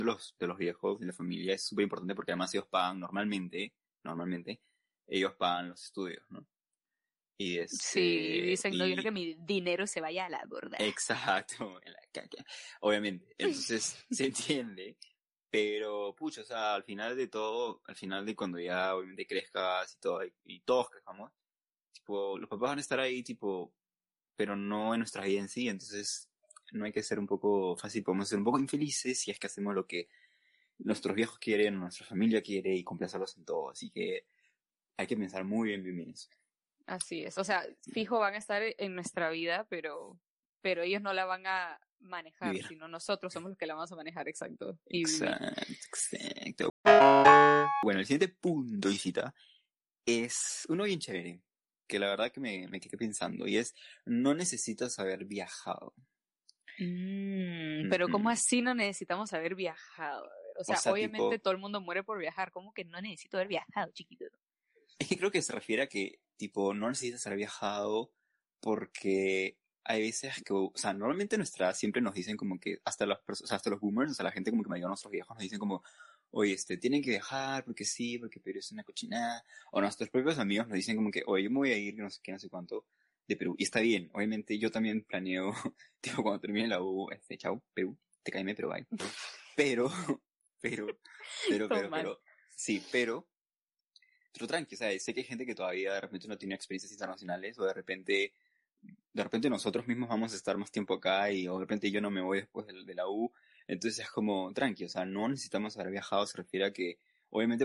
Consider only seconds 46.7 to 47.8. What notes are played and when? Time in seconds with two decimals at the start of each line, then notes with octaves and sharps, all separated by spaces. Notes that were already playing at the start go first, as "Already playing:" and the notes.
46.86 G#3 E5 F5
47.00 C#3
47.25 D3 G#5 C#6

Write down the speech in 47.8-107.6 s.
Bueno, el siguiente punto, visita, es uno bien chévere, que la verdad que me, me quedé pensando, y es, no necesitas haber viajado. Mm, pero ¿cómo así no necesitamos haber viajado? O sea, obviamente todo el mundo muere por viajar, ¿cómo que no necesito haber viajado, chiquito? Es que creo que se refiere a que Tipo, no necesitas haber viajado porque hay veces que, o sea, normalmente nuestra siempre nos dicen como que hasta las personas, hasta los boomers, o sea, la gente como que me a nuestros viejos nos dicen como, oye, este, tienen que viajar porque sí, porque Perú es una cochinada. O nuestros propios amigos nos dicen como que, oye, yo me voy a ir, no sé qué, no sé cuánto, de Perú. Y está bien, obviamente yo también planeo, tipo, cuando termine la U, este, chao, Perú, te caíme, pero bye. Pero, pero, pero, pero, pero, sí, pero, pero tranqui, o sea, sé que hay gente que todavía de repente no tiene experiencias internacionales o de repente, de repente nosotros mismos vamos a estar más tiempo acá y o de repente yo no me voy después de, la U. Entonces es como tranqui, o sea, no necesitamos haber viajado, se refiere a que obviamente